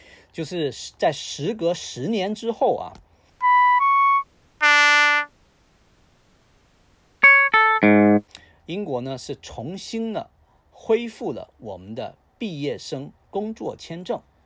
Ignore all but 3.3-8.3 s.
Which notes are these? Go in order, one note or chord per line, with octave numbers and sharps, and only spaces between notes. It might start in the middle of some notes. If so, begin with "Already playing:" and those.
B5
C#6
D4
C#5
A4
G#2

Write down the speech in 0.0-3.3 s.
就是在时隔十年之后啊，